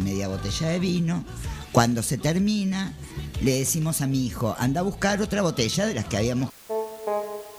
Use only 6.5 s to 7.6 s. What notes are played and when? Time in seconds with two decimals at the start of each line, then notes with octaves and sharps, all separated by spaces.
6.69 A3
7.07 G#3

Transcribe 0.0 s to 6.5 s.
media botella de vino. Cuando se termina, le decimos a mi hijo, anda a buscar otra botella de las que habíamos